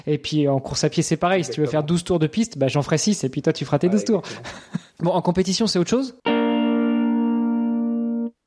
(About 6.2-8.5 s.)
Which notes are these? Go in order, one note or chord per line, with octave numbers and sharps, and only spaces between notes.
A#3 D4 A#4